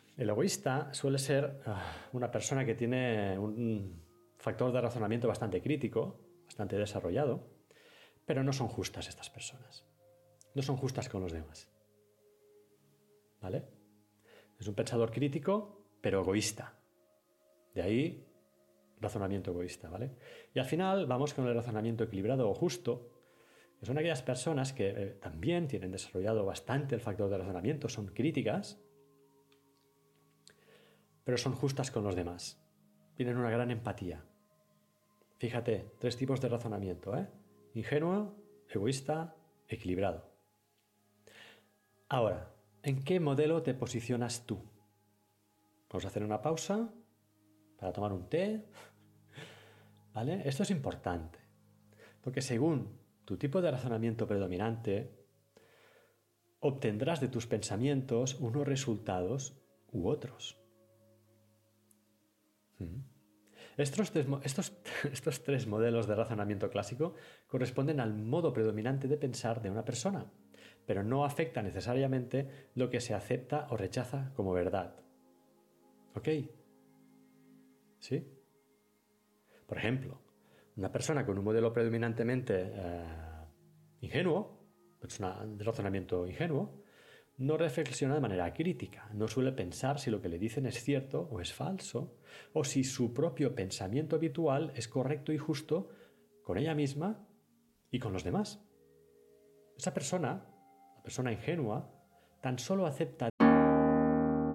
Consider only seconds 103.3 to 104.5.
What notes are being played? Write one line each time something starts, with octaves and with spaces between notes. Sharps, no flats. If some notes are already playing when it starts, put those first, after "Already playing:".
D#2 C#4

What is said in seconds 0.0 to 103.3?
El egoísta suele ser ah, una persona que tiene un factor de razonamiento bastante crítico, bastante desarrollado, pero no son justas estas personas. No son justas con los demás. ¿Vale? Es un pensador crítico, pero egoísta. De ahí razonamiento egoísta, ¿vale? Y al final vamos con el razonamiento equilibrado o justo, que son aquellas personas que eh, también tienen desarrollado bastante el factor de razonamiento, son críticas, pero son justas con los demás. Tienen una gran empatía. Fíjate, tres tipos de razonamiento, ¿eh? Ingenuo, egoísta, equilibrado. Ahora, ¿en qué modelo te posicionas tú? Vamos a hacer una pausa para tomar un té. ¿Vale? Esto es importante, porque según tu tipo de razonamiento predominante, obtendrás de tus pensamientos unos resultados u otros. ¿Mm? Estos tres, estos, estos tres, modelos de razonamiento clásico corresponden al modo predominante de pensar de una persona, pero no afecta necesariamente lo que se acepta o rechaza como verdad. ¿Ok? ¿Sí? Por ejemplo, una persona con un modelo predominantemente eh, ingenuo, de razonamiento ingenuo, no reflexiona de manera crítica, no suele pensar si lo que le dicen es cierto o es falso, o si su propio pensamiento habitual es correcto y justo con ella misma y con los demás. Esa persona, la persona ingenua, tan solo acepta